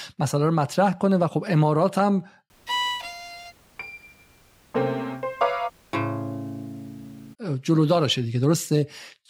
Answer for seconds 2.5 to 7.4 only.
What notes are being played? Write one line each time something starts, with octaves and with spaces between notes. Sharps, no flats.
B5
F5
D7
C3 A3 A#3 C4 C#4
C5
B4 C#5 E5 F5 A#5 D6
A2 C#3 C5